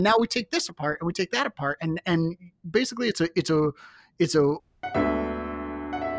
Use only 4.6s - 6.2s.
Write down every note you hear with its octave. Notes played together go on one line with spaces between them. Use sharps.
F#5
D2 D3 G#3 B3 E5
F#5
E5